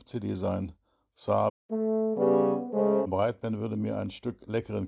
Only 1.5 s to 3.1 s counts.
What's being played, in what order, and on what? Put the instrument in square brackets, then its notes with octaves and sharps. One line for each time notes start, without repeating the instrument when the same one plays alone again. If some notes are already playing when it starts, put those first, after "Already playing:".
[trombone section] A3
[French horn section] C#3 G3 [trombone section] B3
[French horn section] C#3 A3 C5 [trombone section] G#3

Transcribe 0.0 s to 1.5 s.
CD sein, Sarah